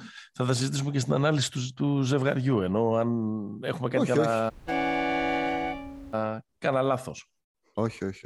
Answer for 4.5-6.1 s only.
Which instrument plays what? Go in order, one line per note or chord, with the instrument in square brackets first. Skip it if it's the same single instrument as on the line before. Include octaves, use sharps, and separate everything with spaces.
[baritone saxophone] E3 [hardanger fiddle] C#4 D5 [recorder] F#5